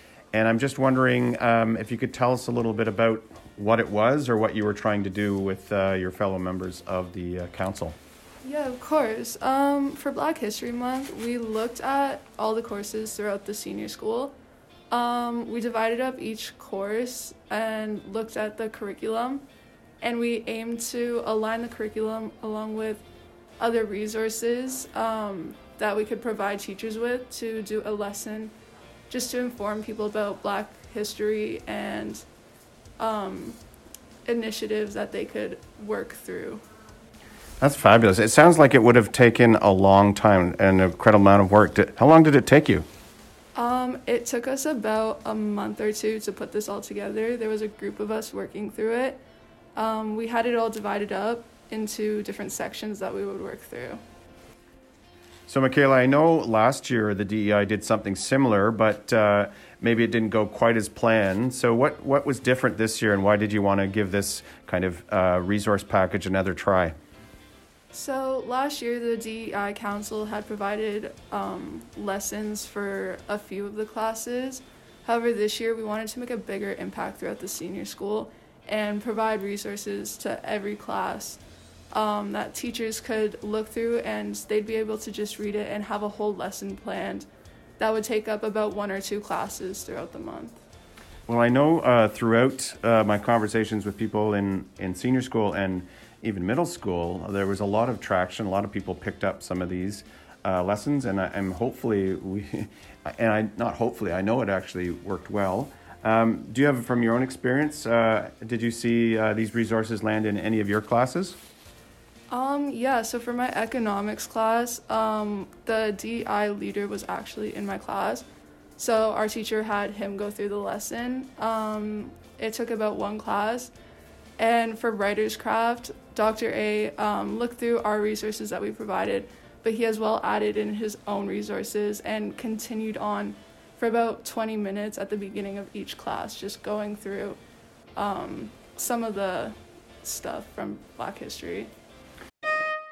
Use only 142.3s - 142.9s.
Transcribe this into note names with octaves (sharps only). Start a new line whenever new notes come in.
D#5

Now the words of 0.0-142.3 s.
And I'm just wondering um, if you could tell us a little bit about what it was or what you were trying to do with uh, your fellow members of the uh, council. Yeah, of course. Um, for Black History Month, we looked at all the courses throughout the senior school. Um, we divided up each course and looked at the curriculum, and we aimed to align the curriculum along with other resources um, that we could provide teachers with to do a lesson just to inform people about Black history and um, initiatives that they could work through. That's fabulous. It sounds like it would have taken a long time and an incredible amount of work. How long did it take you? Um, it took us about a month or two to put this all together. There was a group of us working through it. Um, we had it all divided up into different sections that we would work through. So, Michaela, I know last year the DEI did something similar, but uh, maybe it didn't go quite as planned. So, what, what was different this year, and why did you want to give this kind of uh, resource package another try? So, last year the DEI Council had provided um, lessons for a few of the classes. However, this year we wanted to make a bigger impact throughout the senior school and provide resources to every class um, that teachers could look through and they'd be able to just read it and have a whole lesson planned that would take up about one or two classes throughout the month. Well, I know uh, throughout uh, my conversations with people in, in senior school and even middle school, there was a lot of traction. A lot of people picked up some of these uh, lessons, and I, am hopefully we, and I not hopefully I know it actually worked well. Um, do you have, from your own experience, uh, did you see uh, these resources land in any of your classes? Um, yeah, so for my economics class, um, the DEI leader was actually in my class. So our teacher had him go through the lesson. Um, it took about one class. And for writer's craft, Dr. A um, looked through our resources that we provided, but he as well added in his own resources and continued on for about 20 minutes at the beginning of each class, just going through um, some of the stuff from Black history.